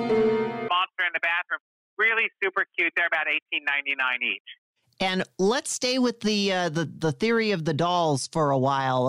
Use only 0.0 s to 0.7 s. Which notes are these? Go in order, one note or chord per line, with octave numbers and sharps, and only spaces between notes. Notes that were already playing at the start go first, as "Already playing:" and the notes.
Already playing: A#3 B3
A3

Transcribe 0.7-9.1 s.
monster in the bathroom really super cute. They're about eighteen ninety nine each. And let's stay with the, uh, the the theory of the dolls for a while.